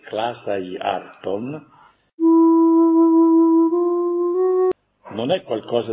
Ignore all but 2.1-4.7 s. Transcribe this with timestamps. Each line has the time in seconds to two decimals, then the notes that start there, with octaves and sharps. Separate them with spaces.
2.20 E4
3.70 F4
4.34 F#4